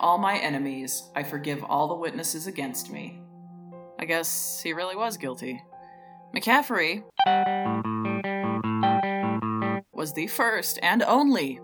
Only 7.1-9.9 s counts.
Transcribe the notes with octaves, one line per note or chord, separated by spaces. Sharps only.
G5
G3 F#5
G3
A2
A2
G3
G3
A2
A2
G3 G5
G3
A2
A2
G3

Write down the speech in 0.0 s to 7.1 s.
all my enemies. I forgive all the witnesses against me. I guess he really was guilty. McCaffrey